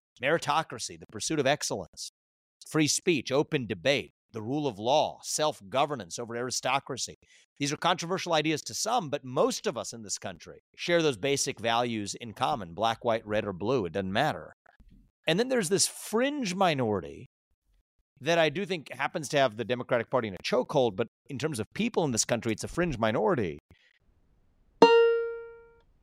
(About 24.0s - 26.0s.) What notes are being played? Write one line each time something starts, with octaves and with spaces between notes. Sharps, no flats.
A#4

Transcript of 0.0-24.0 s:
meritocracy, the pursuit of excellence, free speech, open debate, the rule of law, self governance over aristocracy. These are controversial ideas to some, but most of us in this country share those basic values in common black, white, red, or blue. It doesn't matter. And then there's this fringe minority that I do think happens to have the Democratic Party in a chokehold, but in terms of people in this country, it's a fringe minority